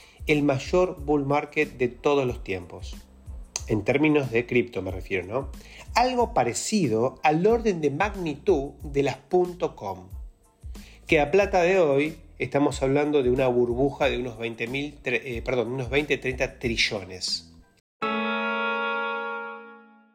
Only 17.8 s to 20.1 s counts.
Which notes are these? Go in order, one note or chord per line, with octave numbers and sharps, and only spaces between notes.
A3 C#4 A#4 E6